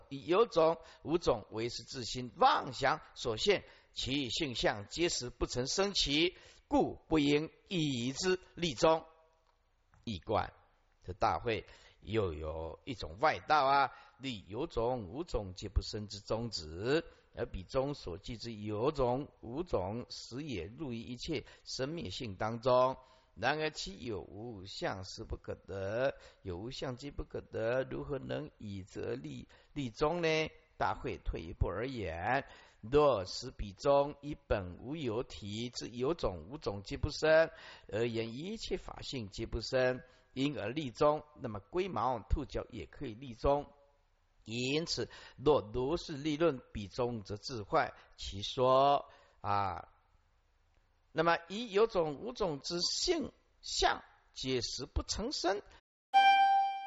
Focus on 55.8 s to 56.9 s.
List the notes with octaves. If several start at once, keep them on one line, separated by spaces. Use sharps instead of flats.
G5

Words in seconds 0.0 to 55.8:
以有种无种为是自心妄想所现，其性相皆实不曾生起，故不应以之立中。易观这大会又有一种外道啊，立有种无种皆不生之宗旨。而彼中所记之有种无种，实也入于一切生灭性当中。然而其有无相是不可得，有无相即不可得，如何能以则立立中呢？大会退一步而言，若使彼中以本无有体之有种无种皆不生，而言一切法性皆不生，因而立中，那么龟毛兔角也可以立中。因此，若如是立论，比中则自坏。其说啊，那么以有种无种之性相，皆实不成身，